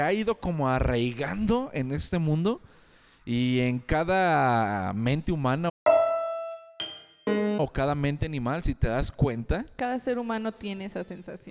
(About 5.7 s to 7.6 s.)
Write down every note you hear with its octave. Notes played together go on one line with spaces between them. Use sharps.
E5
G7
G#3